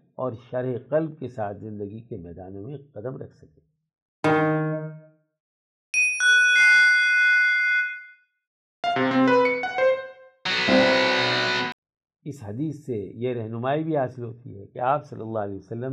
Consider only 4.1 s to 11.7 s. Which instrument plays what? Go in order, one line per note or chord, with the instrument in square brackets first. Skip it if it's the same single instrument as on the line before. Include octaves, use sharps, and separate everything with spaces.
[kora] D#3
[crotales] D#7
F#6
C7
[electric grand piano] F5
C3
C4
B4
C#7
F#5
C5
[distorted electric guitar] F#3 B3
[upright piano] C2 C4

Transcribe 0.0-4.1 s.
اور شرح قلب کے ساتھ زندگی کے میدانوں میں قدم رکھ سکے۔